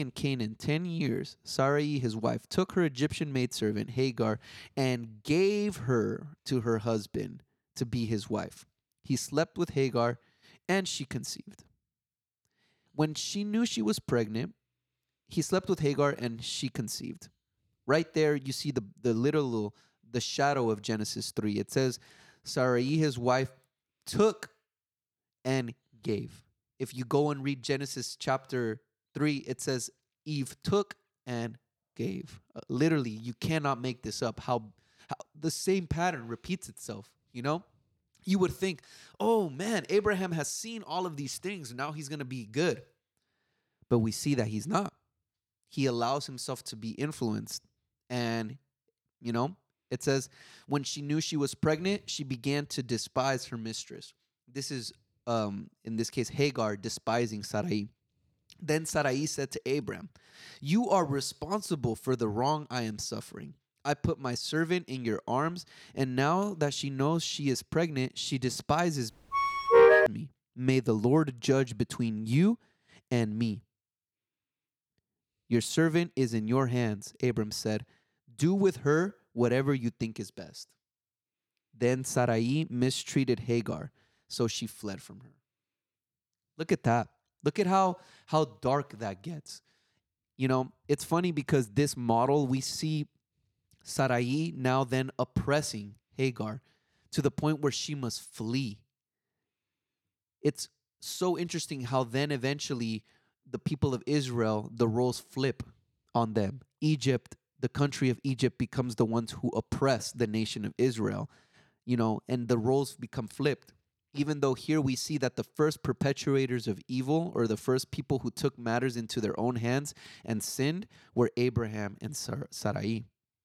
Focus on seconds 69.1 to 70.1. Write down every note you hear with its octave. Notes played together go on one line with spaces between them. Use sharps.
C#6
G4 A#4 C5
D#5 G#6